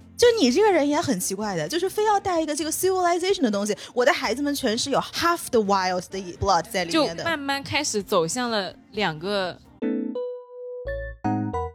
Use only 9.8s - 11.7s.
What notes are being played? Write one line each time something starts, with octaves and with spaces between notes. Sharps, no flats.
A3 B3 C#4 D#4 A4
B4
A1 C#5 A6
A2 G#3 C4 D#4 F#5 A#5
E2 A#4 F#5 B5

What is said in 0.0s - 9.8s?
就你这个人也很奇怪的，就是非要带一个这个 civilization 的东西。我的孩子们全是有 half the wild 的 blood 在里就面的。慢慢开始走向了两个